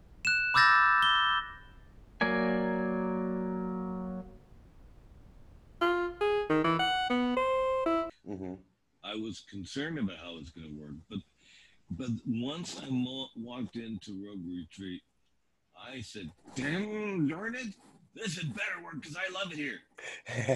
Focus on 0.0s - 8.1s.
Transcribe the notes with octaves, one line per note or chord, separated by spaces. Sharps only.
F#6 E7
B5 D6 E6 G6 A6 A#6
G7
F#3 A#3 A#4 D5 G#5
F4
G#4
D#3
E3
F#5
B3
C5
E4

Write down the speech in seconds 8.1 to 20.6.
hmm I was concerned about how it was going to work, but but once I mo- walked into Rogue Retreat, I said, "Damn, darn it, this had better work because I love it here."